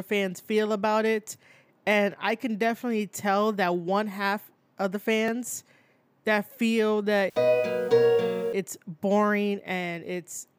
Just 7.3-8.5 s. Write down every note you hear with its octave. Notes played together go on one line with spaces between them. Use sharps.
B2 B4 D#5
F#3 A#3
B2 A#4 C#5
F#3 A#3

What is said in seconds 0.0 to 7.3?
fans feel about it. And I can definitely tell that one half of the fans that feel that